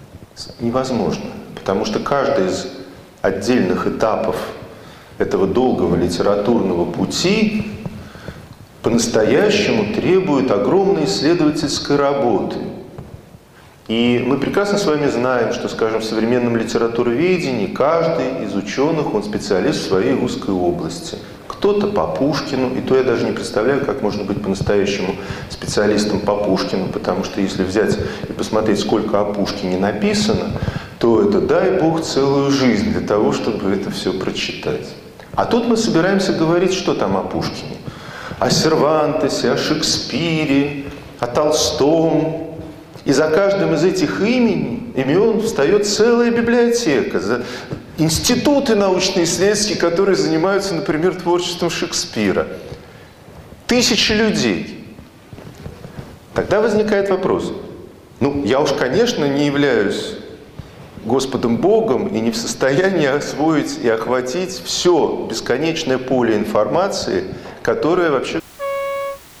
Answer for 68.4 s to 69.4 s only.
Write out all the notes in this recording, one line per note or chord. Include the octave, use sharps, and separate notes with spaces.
C#5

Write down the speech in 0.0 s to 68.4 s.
невозможно. Потому что каждый из отдельных этапов этого долгого литературного пути по-настоящему требует огромной исследовательской работы. И мы прекрасно с вами знаем, что, скажем, в современном литературоведении каждый из ученых, он специалист в своей узкой области– кто-то по Пушкину, и то я даже не представляю, как можно быть по-настоящему специалистом по Пушкину, потому что если взять и посмотреть, сколько о Пушкине написано, то это, дай Бог, целую жизнь для того, чтобы это все прочитать. А тут мы собираемся говорить, что там о Пушкине. О Сервантесе, о Шекспире, о Толстом, и за каждым из этих имени, имен встает целая библиотека. Институты научно-исследовательские, которые занимаются, например, творчеством Шекспира. Тысячи людей. Тогда возникает вопрос. Ну, я уж, конечно, не являюсь Господом Богом и не в состоянии освоить и охватить все бесконечное поле информации, которое, вообще